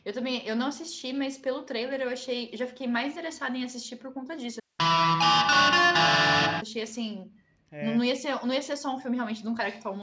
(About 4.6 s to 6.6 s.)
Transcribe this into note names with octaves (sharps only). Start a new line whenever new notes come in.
E3
A#3 G#5
D4 C#5
F4
D3 E3